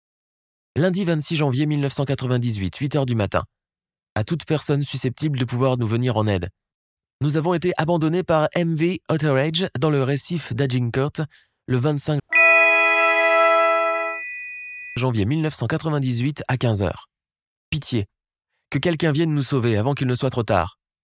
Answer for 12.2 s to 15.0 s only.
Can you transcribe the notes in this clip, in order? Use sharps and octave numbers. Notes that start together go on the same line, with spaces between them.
E4 G#4 E5 B6 D#7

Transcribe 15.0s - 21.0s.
janvier 1998 à 15 h Pitié, que quelqu'un vienne nous sauver avant qu'il ne soit trop tard.